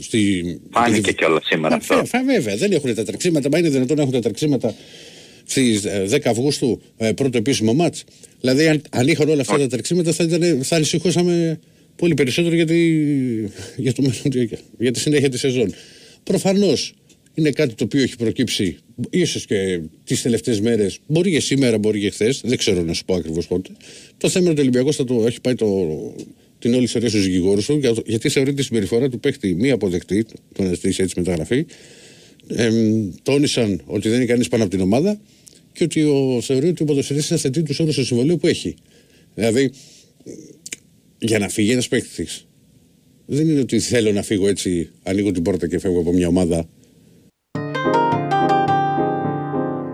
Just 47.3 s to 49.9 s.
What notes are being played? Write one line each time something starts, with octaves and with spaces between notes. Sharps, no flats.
D3 D#5
C5
F3 C4 D#4 G#4
A#4
D3 F4
G4
F3 C4 D#4 G#4
G4
D3 G4
F3 C4 D#4 G#4
D3
F3 C4 D#4 G#4